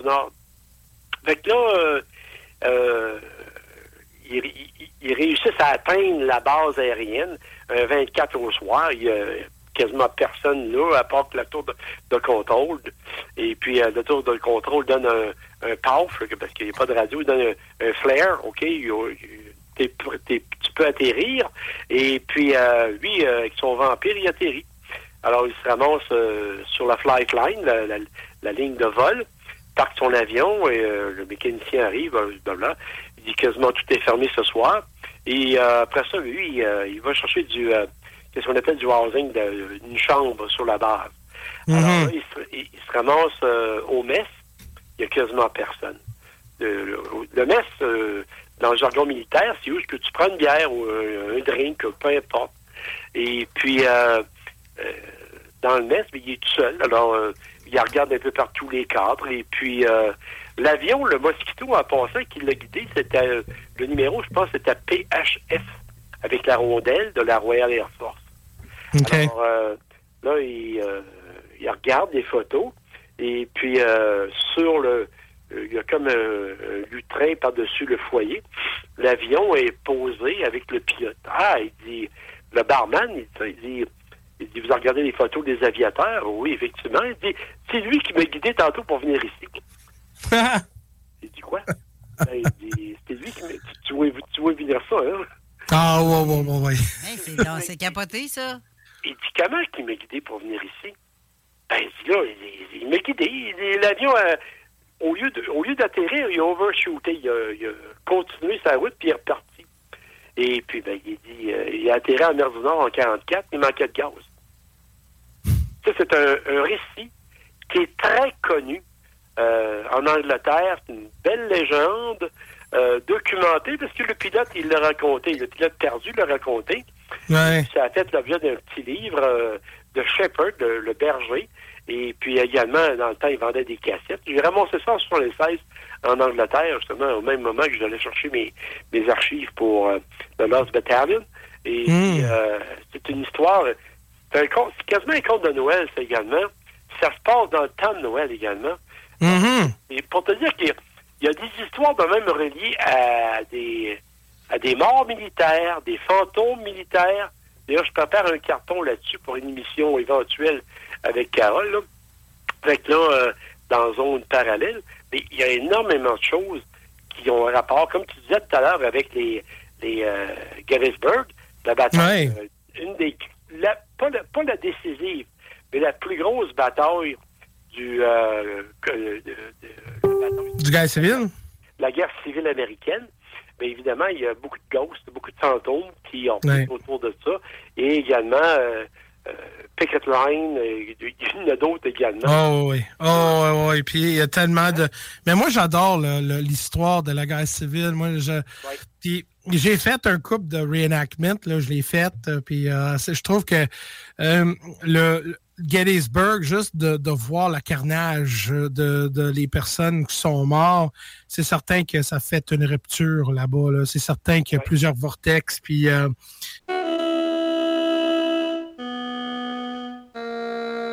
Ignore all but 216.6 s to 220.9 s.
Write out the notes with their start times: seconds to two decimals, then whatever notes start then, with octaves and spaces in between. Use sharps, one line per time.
216.69 F#4
216.83 E4
216.99 E4
218.79 B3
220.16 A#3